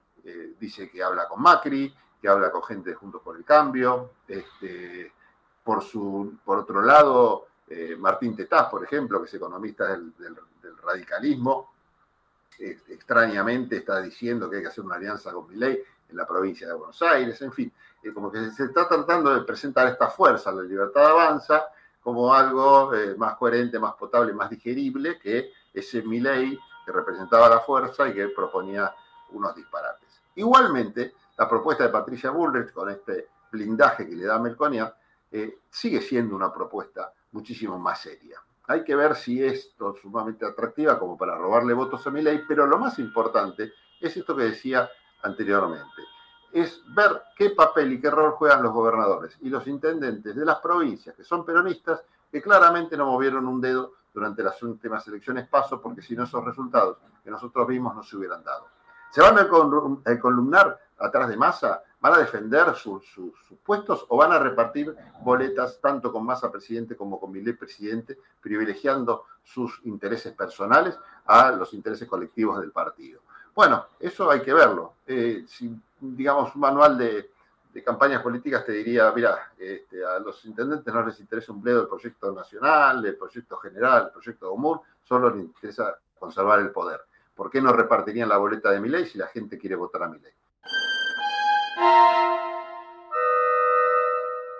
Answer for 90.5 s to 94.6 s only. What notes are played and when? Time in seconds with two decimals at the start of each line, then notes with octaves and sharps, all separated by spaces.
90.68 G6
91.20 G#5 G6
91.78 F4 E5 A#5 C6
93.14 B4 D5 D#5 E6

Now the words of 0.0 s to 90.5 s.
eh, dice que habla con Macri, que habla con gente de Juntos por el Cambio. Este, por, su, por otro lado, eh, Martín Tetaz, por ejemplo, que es economista del, radicalismo, eh, extrañamente está diciendo que hay que hacer una alianza con Milei en la provincia de Buenos Aires, en fin, como que se está tratando de presentar esta fuerza, la libertad avanza, como algo eh, más coherente, más potable, más digerible que ese Milei que representaba la fuerza y que proponía unos disparates. Igualmente, la propuesta de Patricia Bullrich con este blindaje que le da Melconian eh, sigue siendo una propuesta muchísimo más seria. Hay que ver si es to- sumamente atractiva como para robarle votos a Milei, pero lo más importante es esto que decía anteriormente, es ver qué papel y qué rol juegan los gobernadores y los intendentes de las provincias que son peronistas que claramente no movieron un dedo durante las últimas elecciones paso, porque si no esos resultados que nosotros vimos no se hubieran dado. ¿Se van a colum- a columnar atrás de Massa? ¿Van a defender sus, sus- puestos o van a repartir boletas tanto con Massa presidente como con Milei presidente, privilegiando sus intereses personales a los intereses colectivos del partido? Bueno, eso hay que verlo. Eh, si, digamos, un manual de, de campañas políticas te diría, mira, este, a los intendentes no les interesa un bledo del proyecto nacional, del proyecto general, del proyecto común, solo les interesa conservar el poder. ¿Por qué no repartirían la boleta de Milei si la gente quiere votar a Milei?